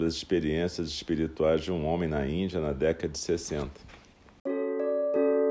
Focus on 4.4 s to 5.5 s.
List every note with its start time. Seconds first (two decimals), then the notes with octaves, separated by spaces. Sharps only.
4.45 C#4 F#4 A4 C#5
4.80 D5
5.14 C#4 F#4 A4